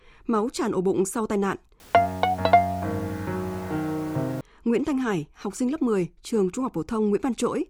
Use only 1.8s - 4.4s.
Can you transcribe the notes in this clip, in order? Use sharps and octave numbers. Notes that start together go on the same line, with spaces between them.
F#2 F5
F#5
F#2
E5
F5
G#1
F#3
D#3
C3